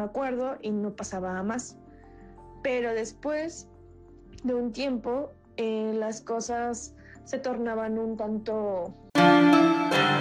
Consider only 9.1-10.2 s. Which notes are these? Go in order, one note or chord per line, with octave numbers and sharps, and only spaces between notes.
F3 D4
E4
G#2 D3 D#3 G3 C5